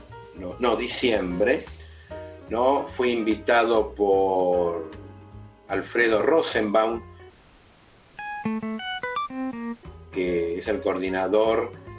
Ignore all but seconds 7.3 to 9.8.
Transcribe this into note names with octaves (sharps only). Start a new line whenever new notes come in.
G#5
A3
A3
F#5
B4
D6
C4
A#3